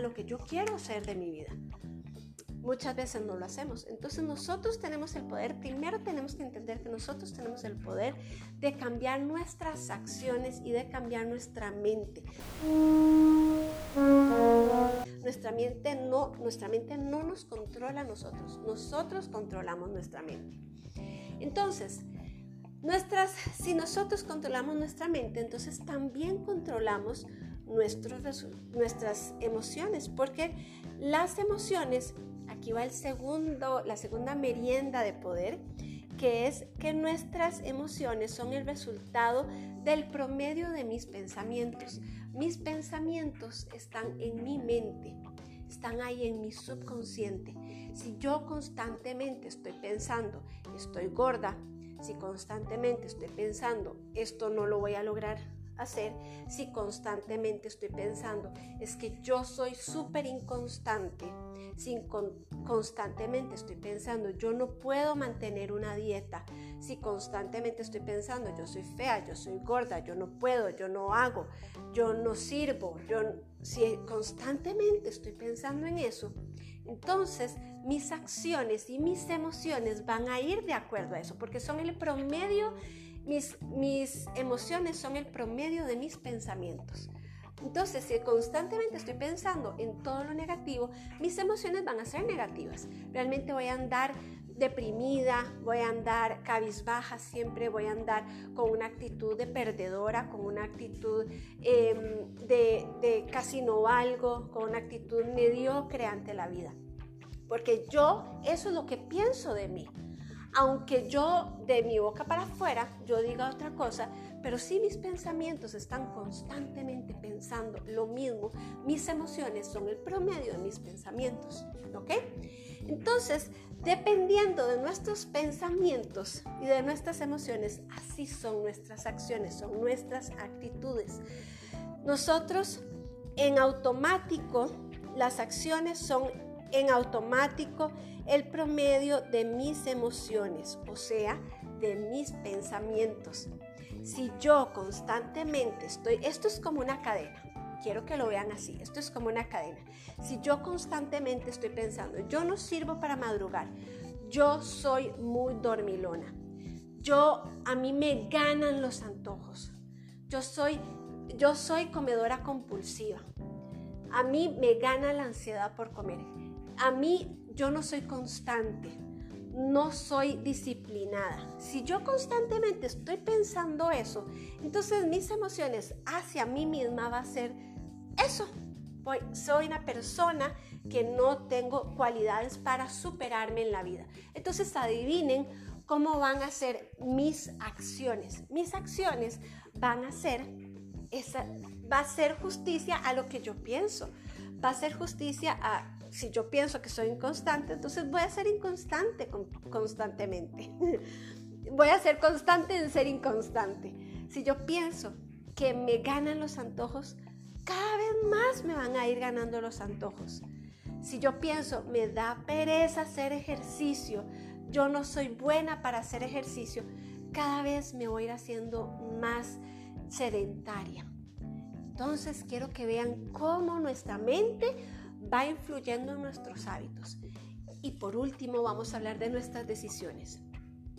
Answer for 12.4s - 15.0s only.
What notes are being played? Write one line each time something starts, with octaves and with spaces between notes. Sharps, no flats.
D#4
C#4
A#3
B3